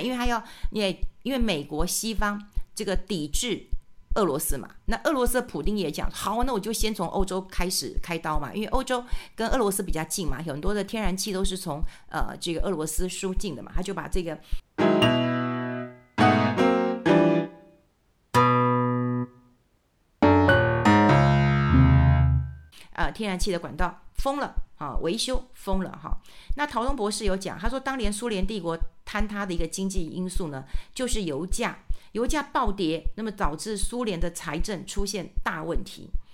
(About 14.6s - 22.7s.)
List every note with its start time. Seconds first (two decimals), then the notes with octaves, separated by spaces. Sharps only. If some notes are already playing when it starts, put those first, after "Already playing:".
14.78 D#3 F#3 G#3 E4
15.02 B2 E4 F7
16.18 G#2 B2 A3 F#5 D#6
16.57 F#3 A#3 C4
17.06 E3 F3 G3 D4
18.34 B2
20.22 F#2 D4 A4
20.48 D#1 C#5 F#6
20.85 G#2
21.09 C#2
21.70 D#2 C3